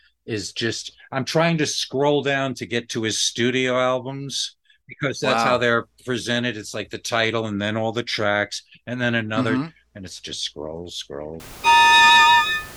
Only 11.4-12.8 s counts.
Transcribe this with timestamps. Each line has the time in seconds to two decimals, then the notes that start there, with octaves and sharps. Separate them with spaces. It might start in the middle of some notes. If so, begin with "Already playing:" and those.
11.65 A#5 D#6 A6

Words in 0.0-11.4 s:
is just, I'm trying to scroll down to get to his studio albums because that's Wow. how they're presented. It's like the title and then all the tracks and then another, Mhm. and it's just scroll, scroll,